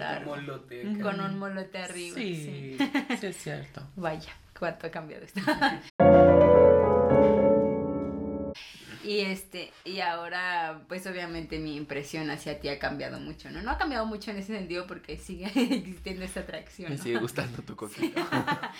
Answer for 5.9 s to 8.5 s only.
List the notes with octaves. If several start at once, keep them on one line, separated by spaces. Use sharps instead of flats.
F2 D3 F3 B3 C#5 F5
C#5 F5
B4 D5
B4 D5
A4 C#5
G#4 B4
D2 C#3 G#3 A4 C#5
A4 C#5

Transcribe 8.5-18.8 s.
y este, y ahora, pues obviamente mi impresión hacia ti ha cambiado mucho, ¿no? No ha cambiado mucho en ese sentido porque sigue existiendo esta atracción. Me sigue gustando tu coquito.